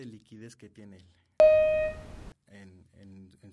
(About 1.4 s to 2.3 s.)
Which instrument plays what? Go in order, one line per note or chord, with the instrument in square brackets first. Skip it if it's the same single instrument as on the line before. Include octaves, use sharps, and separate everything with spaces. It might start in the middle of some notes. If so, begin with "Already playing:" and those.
Already playing: [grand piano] D#5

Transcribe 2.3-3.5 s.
en,